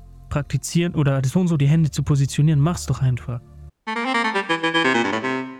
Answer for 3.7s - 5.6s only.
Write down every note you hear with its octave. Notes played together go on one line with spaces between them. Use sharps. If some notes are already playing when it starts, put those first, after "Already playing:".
A3
A#3
C4
A#3
A3
G3
E3
E3
E3
C3
A#2
G2
A2
C3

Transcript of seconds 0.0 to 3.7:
praktizieren oder so und so die Hände zu positionieren, mach's doch einfach.